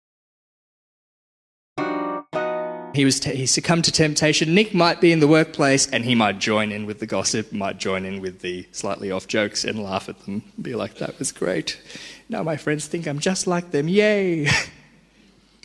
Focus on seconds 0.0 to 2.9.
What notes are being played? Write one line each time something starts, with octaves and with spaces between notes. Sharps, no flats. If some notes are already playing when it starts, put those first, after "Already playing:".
F3 G3 D4 D#4 F#4
F3 B3 D#4 F#4 D#5 F#5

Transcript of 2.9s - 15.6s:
he, was t- he succumbed to temptation, Nick might be in the workplace and he might join in with the gossip, might join in with the slightly off jokes and laugh at them. Be like, that was great. Now my friends think I'm just like them. Yay!